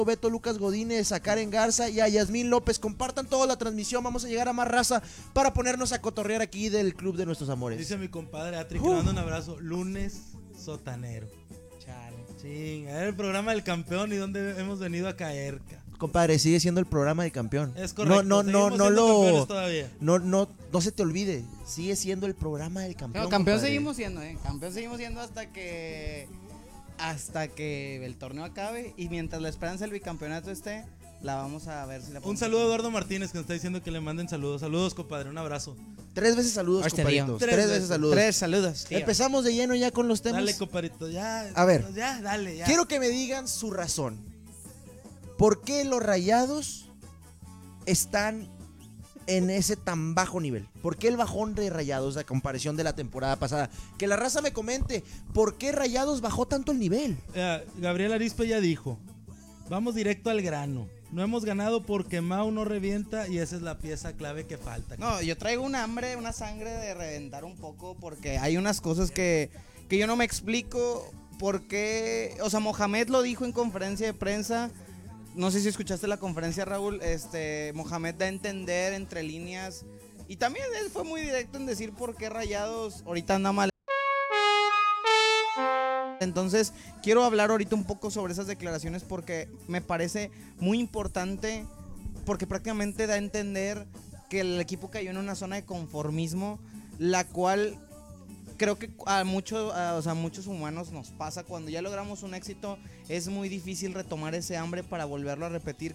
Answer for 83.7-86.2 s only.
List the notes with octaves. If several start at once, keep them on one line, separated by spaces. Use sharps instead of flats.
C#5
G#4
D#6
A4
C4